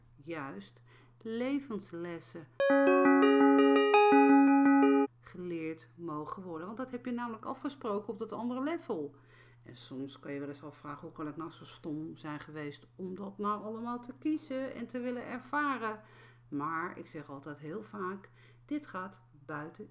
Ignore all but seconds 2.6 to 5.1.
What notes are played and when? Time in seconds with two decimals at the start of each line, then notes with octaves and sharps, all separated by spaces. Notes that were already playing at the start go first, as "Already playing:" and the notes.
Already playing: C#5
2.70 C#4
2.87 F#4
3.05 C#4
3.22 G#4
3.40 C#4
3.59 G#4
3.76 G#4
3.94 G#4 G#5
4.12 C#4
4.29 C#4
4.47 C#4
4.65 C#4
4.83 G#4